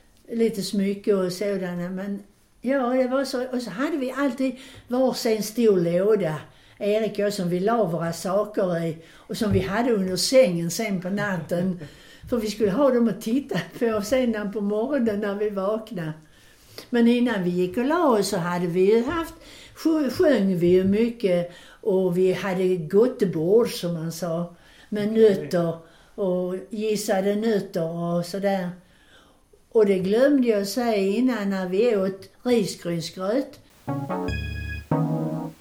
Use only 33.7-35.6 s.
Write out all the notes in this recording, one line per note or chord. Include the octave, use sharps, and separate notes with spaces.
B2 D3 C#4
F#3 C#4 D#4 F#4 A4
D2 G#2 G#6 D#7
D#3 E3 A#3 B3 C#4 D#4